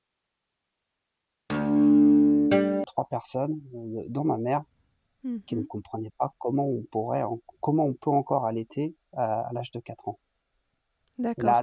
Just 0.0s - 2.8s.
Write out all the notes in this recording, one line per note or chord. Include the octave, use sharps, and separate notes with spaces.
D2
G3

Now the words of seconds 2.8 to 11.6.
trois personnes, euh, dont ma mère, qui ne Mhm. comprenaient pas comment on pourrait, en- comment on peut encore allaiter à, à l'âge de 4 ans. Là,